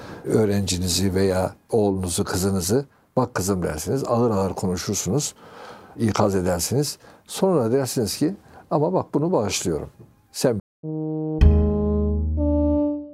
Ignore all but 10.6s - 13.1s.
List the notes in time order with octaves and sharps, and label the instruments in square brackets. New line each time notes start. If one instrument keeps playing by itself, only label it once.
[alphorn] D#3
[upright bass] D#2 [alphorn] G#3
[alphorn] D4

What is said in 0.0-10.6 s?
öğrencinizi veya oğlunuzu, kızınızı bak kızım dersiniz. Ağır ağır konuşursunuz, ikaz edersiniz. Sonra dersiniz ki ama bak bunu bağışlıyorum. Sen